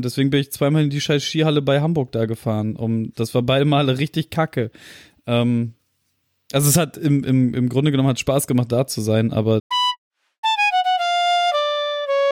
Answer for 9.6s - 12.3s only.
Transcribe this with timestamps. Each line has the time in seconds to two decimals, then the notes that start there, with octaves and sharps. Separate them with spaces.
9.71 B5
10.43 A5
10.57 G#5
10.72 F#5
10.84 F#5
10.99 F5
11.53 D5
12.07 C#5